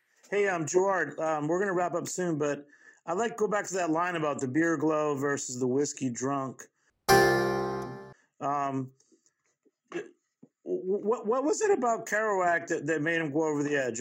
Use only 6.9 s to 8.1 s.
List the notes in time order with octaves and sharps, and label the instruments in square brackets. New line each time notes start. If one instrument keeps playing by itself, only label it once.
[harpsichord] C2 F4 G4 G5 C6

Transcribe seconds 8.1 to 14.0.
Um, what what was it about Kerouac that, that made him go over the edge?